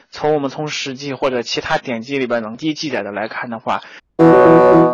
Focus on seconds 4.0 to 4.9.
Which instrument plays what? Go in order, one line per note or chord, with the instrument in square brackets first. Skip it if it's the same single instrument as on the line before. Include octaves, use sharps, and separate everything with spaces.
[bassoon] B2 [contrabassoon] E3
[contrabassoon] F#3
E3
F#3
E3